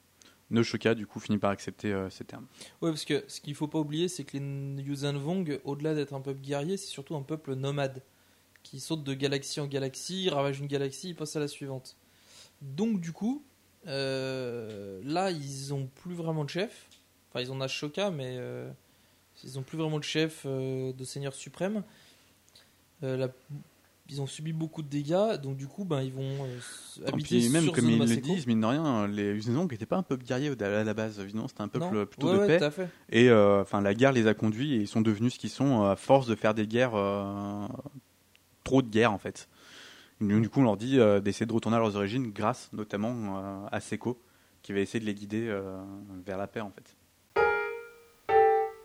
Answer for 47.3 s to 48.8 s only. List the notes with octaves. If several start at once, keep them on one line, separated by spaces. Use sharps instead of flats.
G#4 A#4
G4 A4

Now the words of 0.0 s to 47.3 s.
Noshoka, du coup, finit par accepter euh, ces termes. Ouais, parce que ce qu'il faut pas oublier, c'est que les Yuuzhan Vong, au-delà d'être un peuple guerrier, c'est surtout un peuple nomade qui saute de galaxie en galaxie, ravage une galaxie, passe à la suivante. Donc du coup, euh, là, ils ont plus vraiment de chef. Enfin, ils ont Ashoka, mais euh, ils ont plus vraiment de chef euh, de seigneur suprême. La- ils ont subi beaucoup de dégâts, donc du coup, ben, ils vont habiter puis même sur comme ils le disent, mine de rien, les Uzanong n'étaient pas un peuple guerrier à la base. Évidemment, c'était un peuple Non. plutôt Ouais, de ouais, paix. fait. Et enfin, la guerre les a conduits et ils sont devenus ce qu'ils sont à force de faire des guerres, trop de guerres en fait. Donc, du coup, on leur dit euh, d'essayer de retourner à leurs origines grâce notamment euh, à Seko, qui va essayer de les guider euh, vers la paix en fait.